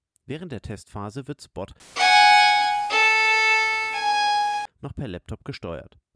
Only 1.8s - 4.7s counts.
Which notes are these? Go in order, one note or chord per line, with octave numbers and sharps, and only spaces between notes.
F#5 G#5
A4
G#5